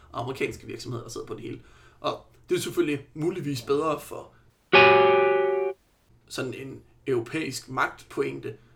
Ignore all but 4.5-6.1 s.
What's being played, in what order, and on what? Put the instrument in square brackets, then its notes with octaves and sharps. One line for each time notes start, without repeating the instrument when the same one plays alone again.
[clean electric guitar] F#4 G4 C#5 G#5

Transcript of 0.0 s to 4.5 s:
amerikanske virksomheder, der sidder på det hele. Og det er selvfølgelig muligvis bedre for